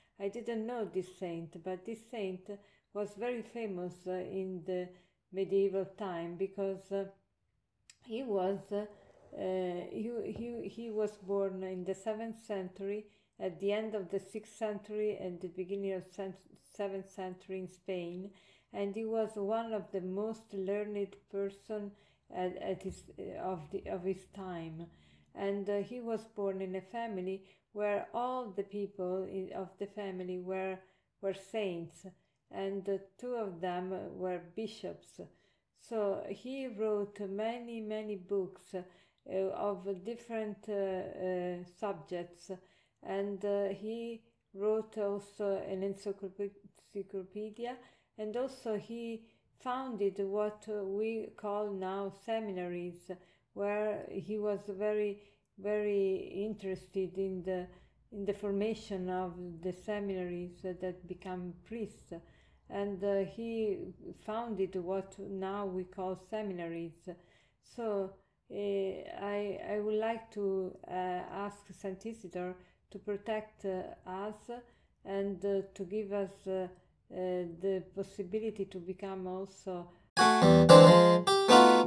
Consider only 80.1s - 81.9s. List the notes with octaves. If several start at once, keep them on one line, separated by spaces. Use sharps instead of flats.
A3 F#4 G#5
E2 G3
D3 E3 G#3 C4 D5 A5
F3 G#3
G4
A3 B3 D#4 F4 F#4